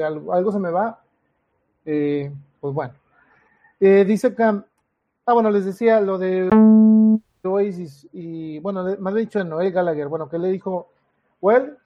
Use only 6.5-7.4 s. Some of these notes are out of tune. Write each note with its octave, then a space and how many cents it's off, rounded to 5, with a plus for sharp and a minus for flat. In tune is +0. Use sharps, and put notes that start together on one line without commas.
A3 -15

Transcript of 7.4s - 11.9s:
Oasis y, bueno, ha dicho de Noel Gallagher, bueno, que le dijo, well,